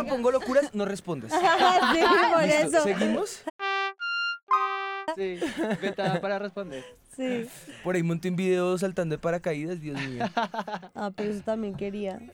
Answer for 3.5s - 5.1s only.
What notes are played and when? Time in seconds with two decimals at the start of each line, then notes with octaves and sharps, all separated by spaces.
3.61 G4
4.01 F6
4.51 G4 C6 D#6